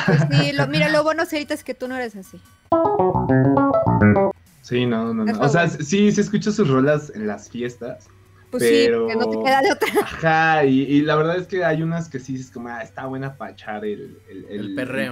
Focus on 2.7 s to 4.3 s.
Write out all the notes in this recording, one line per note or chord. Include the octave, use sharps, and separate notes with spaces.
E4
G#4
F#3
B1
C3
C#3
C#4
E5
A#1
G#2
G3